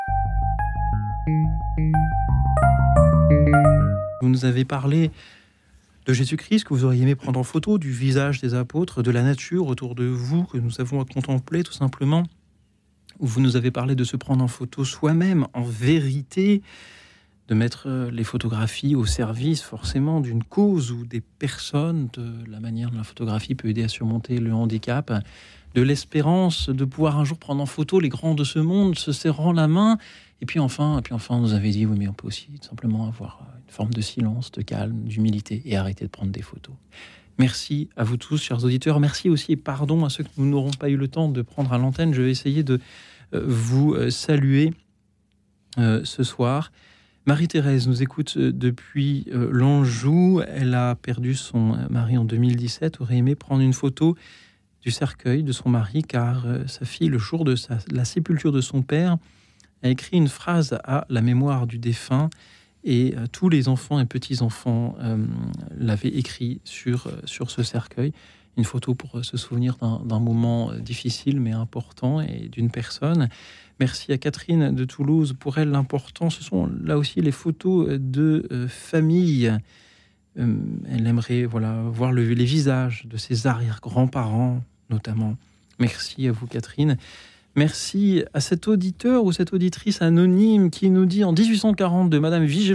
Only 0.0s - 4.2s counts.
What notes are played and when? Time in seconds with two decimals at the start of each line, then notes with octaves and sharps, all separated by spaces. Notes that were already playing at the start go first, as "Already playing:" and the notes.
Already playing: G5
0.08 G1
0.26 G#1
0.42 G#1
0.59 G#1 G#5
0.76 G#1
0.93 G#2
1.10 G#1
1.27 D#3
1.44 G#1
1.61 G#1
1.78 D#3
1.94 G#1 G5
2.12 G#1
2.29 C2
2.45 C2
2.57 D#5
2.62 C2 F5
2.79 C2
2.96 D#2 D5
3.13 D#2
3.30 D3
3.47 D3
3.53 F5
3.64 G1 D#5
3.81 G2